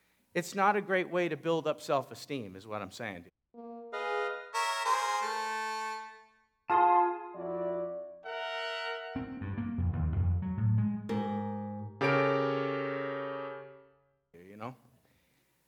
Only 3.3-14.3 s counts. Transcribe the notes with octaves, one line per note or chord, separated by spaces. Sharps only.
A#3
G#4 B4 D#5 F5
A#4 C#5 E5
G#4 A#4 C5
A3
F4 G#4 A5 C6 D#6
F2 F3 E4 F#4 D5
A#4 E5 F#5
C4
G2
A#3
F2
D#2
F2
F#3
A2
G#3
G#2 G4 A#4
C#3 G4 A4 A#4 C#5 D7